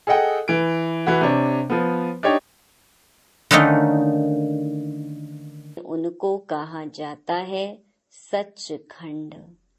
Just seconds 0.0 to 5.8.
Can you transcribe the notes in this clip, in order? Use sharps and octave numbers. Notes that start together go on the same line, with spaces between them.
G#4 A4 D#5 F#5 G5
E3 D7
E3 E4 F#4
C3 D4 C#5
F3 B3
D4 D#4 G4 C#5
D3 D#3 A3 A#3 C#4 D#4